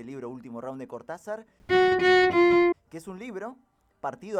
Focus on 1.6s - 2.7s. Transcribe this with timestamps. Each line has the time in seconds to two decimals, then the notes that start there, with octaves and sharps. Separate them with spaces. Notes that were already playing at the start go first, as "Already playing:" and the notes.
1.70 F#4
2.02 F#4
2.33 F4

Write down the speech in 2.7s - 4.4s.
que es un libro partido